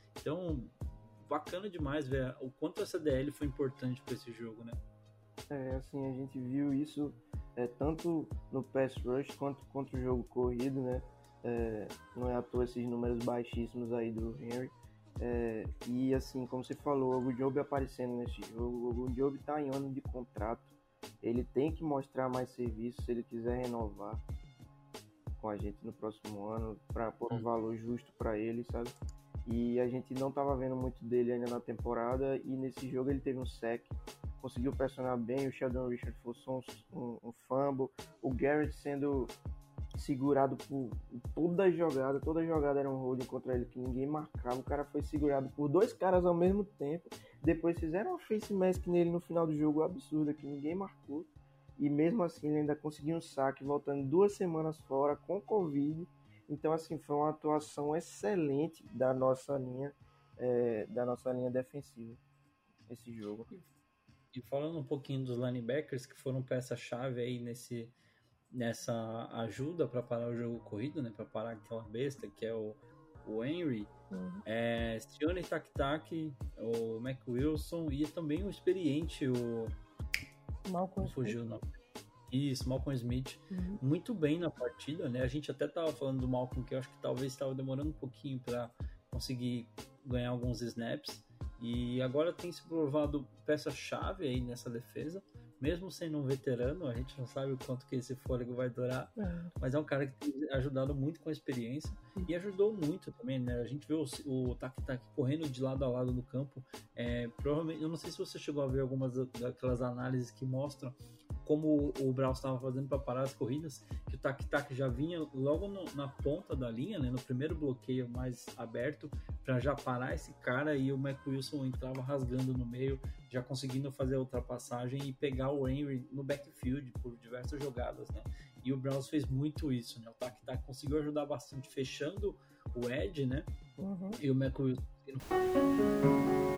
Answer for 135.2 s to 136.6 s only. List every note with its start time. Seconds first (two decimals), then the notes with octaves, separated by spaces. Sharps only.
135.31 F#4
135.55 C#4
135.78 G#3
136.03 C#3
136.26 F#4